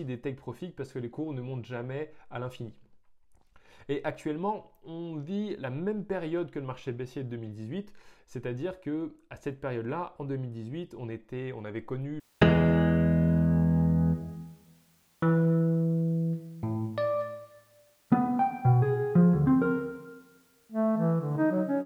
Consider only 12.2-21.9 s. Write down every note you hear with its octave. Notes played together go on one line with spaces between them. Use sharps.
E2 E3 G#3
E3
A2
D5
B3
G5
B2
G#4
F3
D2
C4
A#4
A3
E3
D3
D#4
F#3
C#4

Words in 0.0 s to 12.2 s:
des take profits parce que les cours ne montent jamais à l'infini. Et actuellement, on vit la même période que le marché baissier de 2018, c'est-à-dire que à cette période-là, en 2018, on, était, on avait connu